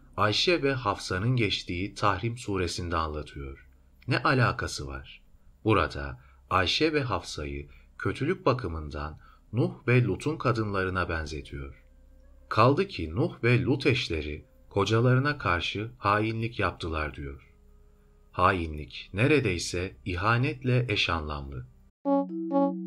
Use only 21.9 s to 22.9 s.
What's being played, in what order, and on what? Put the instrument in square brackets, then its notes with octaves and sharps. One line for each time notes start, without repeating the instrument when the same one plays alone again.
[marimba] F#3 [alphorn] C#4
[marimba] E4
[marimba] F#3 [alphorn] C#4